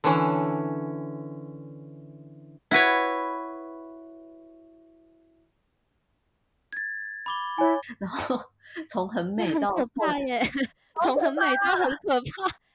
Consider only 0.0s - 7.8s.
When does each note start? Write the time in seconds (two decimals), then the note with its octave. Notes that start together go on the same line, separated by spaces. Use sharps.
0.04 D3 E3 C#4
2.71 E4 F#4 B4 C#5
6.73 G#6 A6
7.26 B5 D6 G7
7.58 E4 C#5 G#5